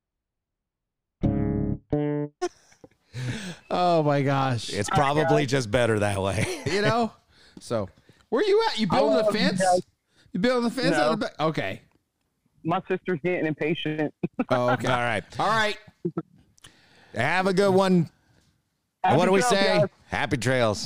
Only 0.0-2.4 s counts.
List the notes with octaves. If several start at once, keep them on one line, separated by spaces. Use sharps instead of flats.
D1 G#2 C#3
D3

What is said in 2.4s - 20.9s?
oh my gosh! It's probably just better that way. you know. So, where you at? You building I the love you fence? guys. You building the fence No. out of the back? Okay. My sister's getting impatient. Oh, okay. All right. All right. Have a good one. Happy what do we trails, say? guys. Happy trails.